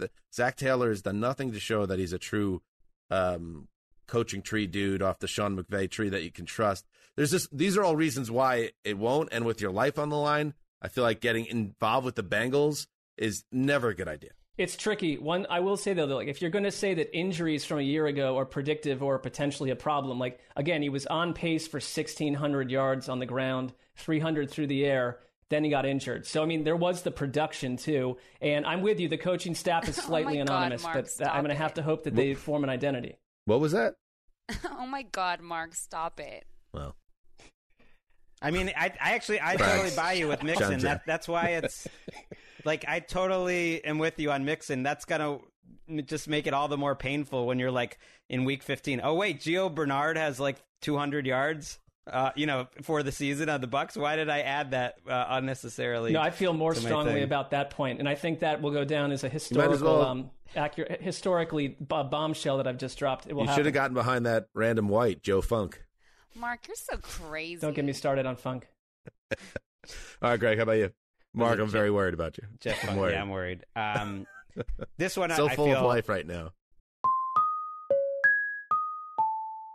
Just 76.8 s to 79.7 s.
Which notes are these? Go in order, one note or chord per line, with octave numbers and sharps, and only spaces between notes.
C6
D#6
C#5
G#6
D#6
A5